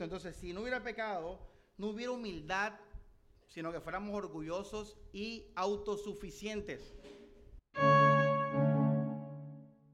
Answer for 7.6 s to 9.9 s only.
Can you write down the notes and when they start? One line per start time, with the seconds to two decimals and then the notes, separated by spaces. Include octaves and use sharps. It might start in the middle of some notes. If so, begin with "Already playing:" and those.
7.77 D3 A3 C#4 C#5
8.53 D3 A3 C#4